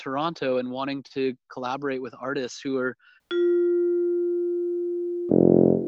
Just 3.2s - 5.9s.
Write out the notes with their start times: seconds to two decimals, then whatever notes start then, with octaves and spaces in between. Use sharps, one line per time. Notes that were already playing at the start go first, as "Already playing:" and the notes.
3.31 F4
5.29 F1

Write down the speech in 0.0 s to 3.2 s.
toronto and wanting to collaborate with artists who are